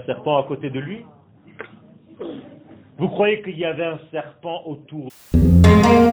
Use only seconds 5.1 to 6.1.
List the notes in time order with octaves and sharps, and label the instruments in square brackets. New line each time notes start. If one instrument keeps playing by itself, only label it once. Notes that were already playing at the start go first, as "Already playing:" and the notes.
[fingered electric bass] E2
F2
[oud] G#3
A#3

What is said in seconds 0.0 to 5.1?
serpent à côté de lui? Vous croyez qu'il y avait un serpent autour